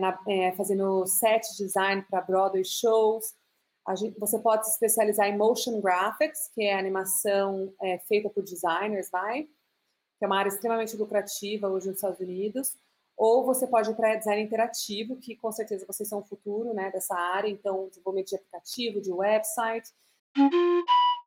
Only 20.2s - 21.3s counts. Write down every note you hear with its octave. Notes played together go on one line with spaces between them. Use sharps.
C#4
F4
B5